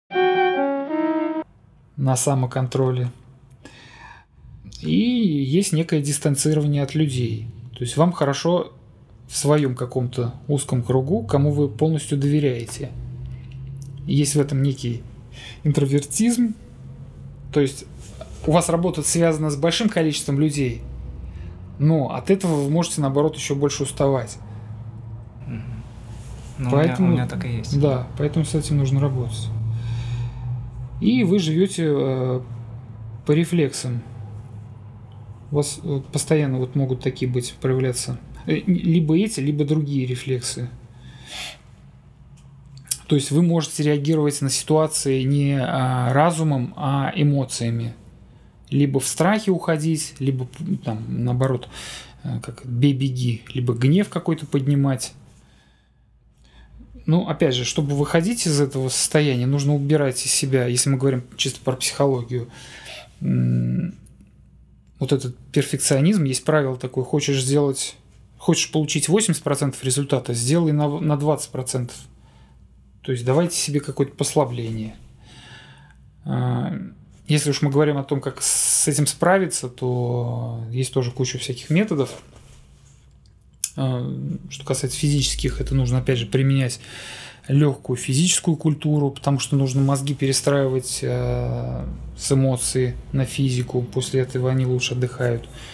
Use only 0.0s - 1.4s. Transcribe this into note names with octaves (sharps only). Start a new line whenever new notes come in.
F#4 G5
C#4
D#4 E4